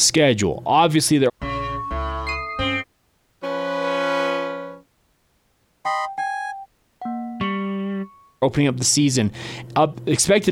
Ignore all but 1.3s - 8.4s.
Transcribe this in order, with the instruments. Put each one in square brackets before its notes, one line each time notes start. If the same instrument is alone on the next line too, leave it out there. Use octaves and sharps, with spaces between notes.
[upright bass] A#1 [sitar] C#3 [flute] C#6
[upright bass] C#2 [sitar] A2
[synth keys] D#6 C7
[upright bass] G2 [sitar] C4 [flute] C#4
[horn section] F3 C#4 B4
[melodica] D#5 B5 C6 [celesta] G5
[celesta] G5 [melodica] G#5
[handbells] A#3 F#5
[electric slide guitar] G3 [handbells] C#6 C#7